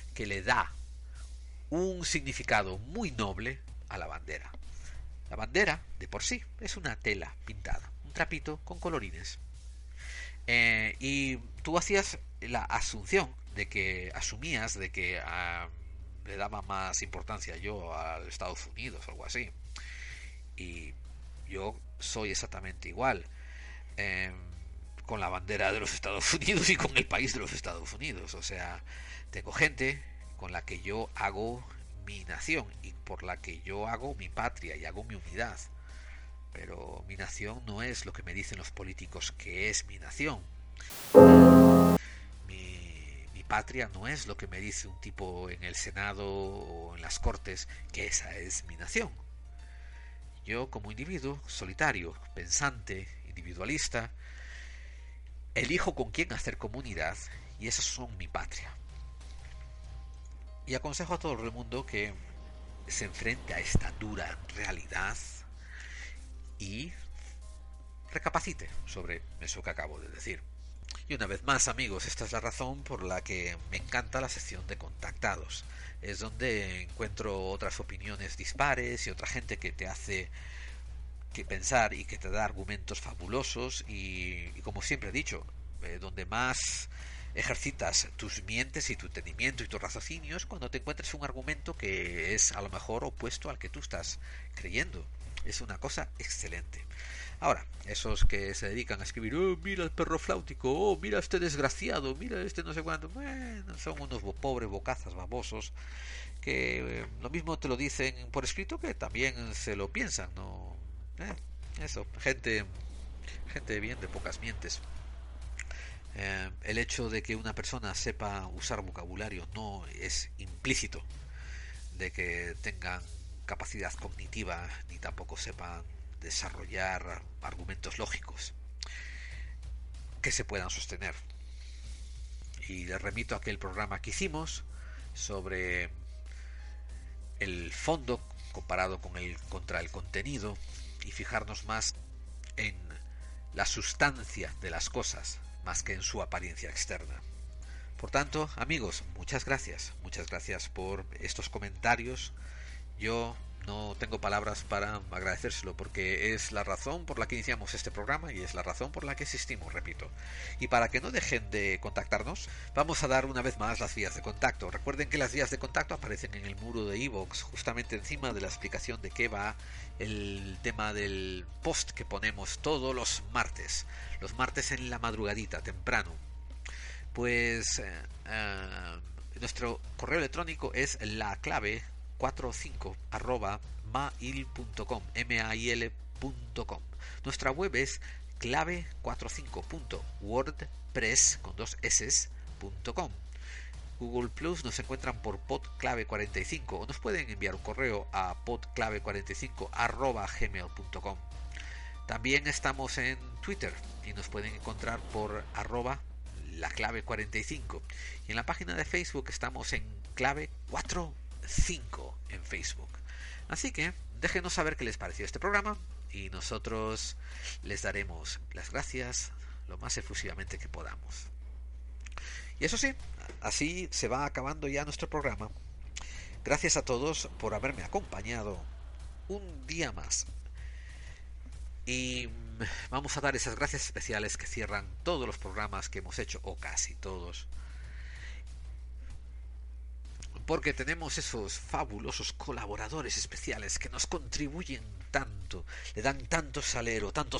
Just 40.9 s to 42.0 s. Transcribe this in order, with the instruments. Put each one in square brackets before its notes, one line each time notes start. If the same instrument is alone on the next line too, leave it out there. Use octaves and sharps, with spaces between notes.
[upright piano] F2 C3 F3 G#3 C4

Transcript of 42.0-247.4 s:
Mi patria no es lo que me dice un tipo en el Senado o en las Cortes, que esa es mi nación. Yo como individuo, solitario, pensante, individualista, elijo con quién hacer comunidad y esos son mi patria. Y aconsejo a todo el mundo que se enfrente a esta dura realidad y recapacite sobre eso que acabo de decir. Y una vez más, amigos, esta es la razón por la que me encanta la sección de contactados. Es donde encuentro otras opiniones dispares y otra gente que te hace que pensar y que te da argumentos fabulosos y, como siempre he dicho, eh, donde más ejercitas tus mientes y tu entendimiento y tus raciocinios cuando te encuentres un argumento que es a lo mejor opuesto al que tú estás creyendo. Es una cosa excelente. Ahora, esos que se dedican a escribir, oh, mira el perro flautico, oh, mira este desgraciado, mira este no sé cuánto, son unos pobres bocazas babosos que eh, lo mismo te lo dicen por escrito que también se lo piensan, ¿no? Eh, eso, gente, gente bien de pocas mientes. Eh, el hecho de que una persona sepa usar vocabulario no es implícito de que tengan capacidad cognitiva ni tampoco sepan desarrollar argumentos lógicos que se puedan sostener. Y les remito a aquel programa que hicimos sobre el fondo comparado con el contra el contenido y fijarnos más en la sustancia de las cosas más que en su apariencia externa. Por tanto, amigos, muchas gracias, muchas gracias por estos comentarios. Yo no tengo palabras para agradecérselo porque es la razón por la que iniciamos este programa y es la razón por la que existimos, repito. Y para que no dejen de contactarnos, vamos a dar una vez más las vías de contacto. Recuerden que las vías de contacto aparecen en el muro de iVoox, justamente encima de la explicación de qué va el tema del post que ponemos todos los martes, los martes en la madrugadita, temprano. Pues eh, eh, nuestro correo electrónico es la clave 45 arroba mail.com mail.com nuestra web es clave 45.wordpress con dos s.com Google Plus nos encuentran por podclave45 o nos pueden enviar un correo a podclave45 arroba gmail.com también estamos en Twitter y nos pueden encontrar por arroba la clave 45 y en la página de Facebook estamos en clave 4 5 en Facebook. Así que déjenos saber qué les pareció este programa y nosotros les daremos las gracias lo más efusivamente que podamos. Y eso sí, así se va acabando ya nuestro programa. Gracias a todos por haberme acompañado un día más. Y vamos a dar esas gracias especiales que cierran todos los programas que hemos hecho, o casi todos porque tenemos esos fabulosos colaboradores especiales que nos contribuyen tanto, le dan tanto salero, tanto